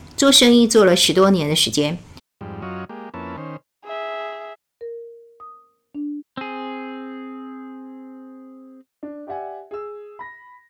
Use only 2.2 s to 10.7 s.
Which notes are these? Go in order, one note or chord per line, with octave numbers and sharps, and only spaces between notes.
F2 G#2 G3
F#2 F#3 F4 C#5 D#5
G#3 A#3 G4
F2 A#3 C#4 E4 B4 A5
D#3 C#4 C5
G#4 E5
A#4
D#6
D4
C4 G#4
D4
G4 D5 E5 F#5 G#5
G#4 E6
B5 A#6